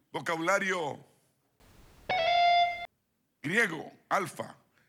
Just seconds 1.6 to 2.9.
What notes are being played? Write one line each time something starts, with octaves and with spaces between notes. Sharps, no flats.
F#5
E5
F5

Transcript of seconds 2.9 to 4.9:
griego, alfa,